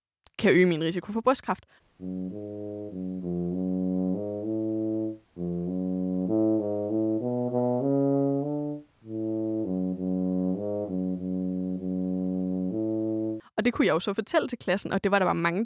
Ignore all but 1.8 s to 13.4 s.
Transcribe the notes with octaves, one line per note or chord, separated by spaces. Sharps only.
F#2
G#2
F#2
F2
F#2
G#2
A2
F2
F#2
A2
G#2
A2
B2
B2
C#3
D3
A2
F#2
F#2
G#2
F#2
F#2
F#2
A2